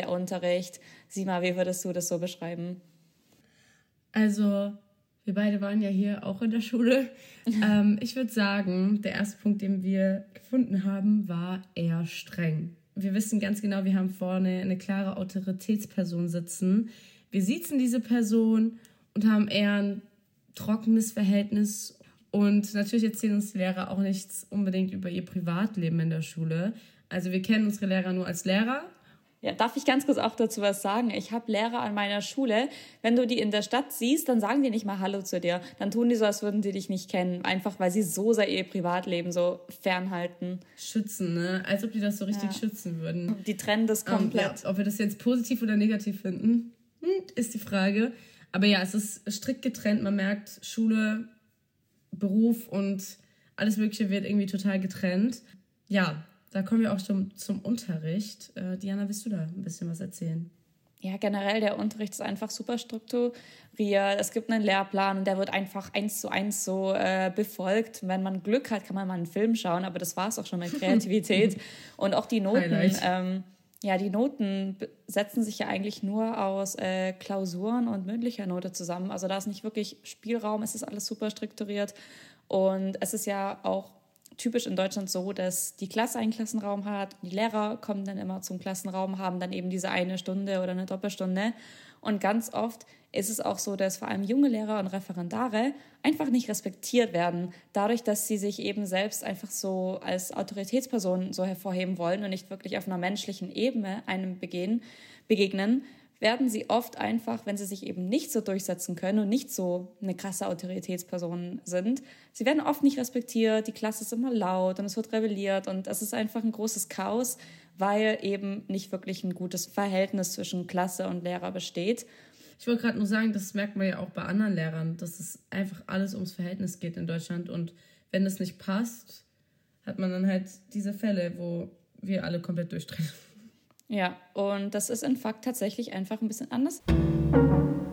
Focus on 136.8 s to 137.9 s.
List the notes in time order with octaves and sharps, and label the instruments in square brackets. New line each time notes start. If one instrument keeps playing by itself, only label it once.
[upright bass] D2 E3
[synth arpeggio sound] C4 C#4 A#4
F#3 D4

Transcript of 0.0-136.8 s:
der Unterricht? Sima, wie würdest du das so beschreiben? Also, wir beide waren ja hier auch in der Schule. ähm, ich würde sagen, der erste Punkt, den wir gefunden haben, war eher streng. Wir wissen ganz genau, wir haben vorne eine klare Autoritätsperson sitzen, wir siezen diese Person und haben eher ein trockenes Verhältnis. Und natürlich erzählen uns die Lehrer auch nichts unbedingt über ihr Privatleben in der Schule. Also wir kennen unsere Lehrer nur als Lehrer. Ja, darf ich ganz kurz auch dazu was sagen? Ich habe Lehrer an meiner Schule. Wenn du die in der Stadt siehst, dann sagen die nicht mal Hallo zu dir. Dann tun die so, als würden sie dich nicht kennen. Einfach weil sie so sehr ihr Privatleben so fernhalten. Schützen, ne? Als ob die das so richtig ja. schützen würden. Die trennen das komplett. Um, ja, ob wir das jetzt positiv oder negativ finden. Hm, ist die Frage. Aber ja, es ist strikt getrennt. Man merkt, Schule, Beruf und alles Mögliche wird irgendwie total getrennt. Ja, da kommen wir auch zum, zum Unterricht. Äh, Diana, willst du da ein bisschen was erzählen? Ja, generell der Unterricht ist einfach super strukturiert. Es gibt einen Lehrplan und der wird einfach eins zu eins so äh, befolgt. Wenn man Glück hat, kann man mal einen Film schauen, aber das war es auch schon mit Kreativität. und auch die Noten. Ähm, ja, die Noten setzen sich ja eigentlich nur aus äh, Klausuren und mündlicher Note zusammen. Also da ist nicht wirklich Spielraum, es ist alles super strukturiert. Und es ist ja auch typisch in Deutschland so, dass die Klasse einen Klassenraum hat, die Lehrer kommen dann immer zum Klassenraum, haben dann eben diese eine Stunde oder eine Doppelstunde. Und ganz oft ist es auch so, dass vor allem junge Lehrer und Referendare einfach nicht respektiert werden, dadurch, dass sie sich eben selbst einfach so als Autoritätspersonen so hervorheben wollen und nicht wirklich auf einer menschlichen Ebene einem begehen, begegnen, werden sie oft einfach, wenn sie sich eben nicht so durchsetzen können und nicht so eine krasse Autoritätsperson sind, sie werden oft nicht respektiert, die Klasse ist immer laut und es wird rebelliert und es ist einfach ein großes Chaos, weil eben nicht wirklich ein gutes Verhältnis zwischen Klasse und Lehrer besteht. Ich wollte gerade nur sagen, das merkt man ja auch bei anderen Lehrern, dass es einfach alles ums Verhältnis geht in Deutschland und wenn das nicht passt, hat man dann halt diese Fälle, wo wir alle komplett durchdrehen. Ja, und das ist in Fakt tatsächlich einfach ein bisschen anders